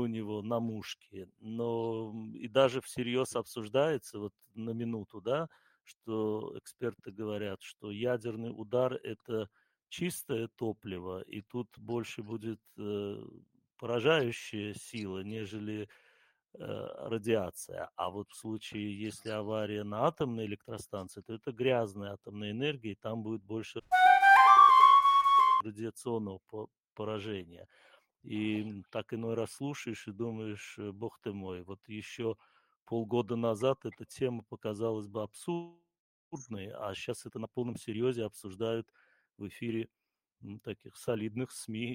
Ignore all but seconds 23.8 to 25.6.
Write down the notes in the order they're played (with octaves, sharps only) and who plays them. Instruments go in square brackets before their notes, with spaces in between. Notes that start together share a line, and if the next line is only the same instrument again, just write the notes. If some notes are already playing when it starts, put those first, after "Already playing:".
[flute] F#5
G5
G5
C6
D6
C#6
C6
C#6
C#6
C#6
C6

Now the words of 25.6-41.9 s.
радиационного поражения. И так иной раз слушаешь и думаешь, э, бог ты мой, вот еще полгода назад эта тема показалась бы абсурдной, а сейчас это на полном серьезе обсуждают в эфире таких солидных СМИ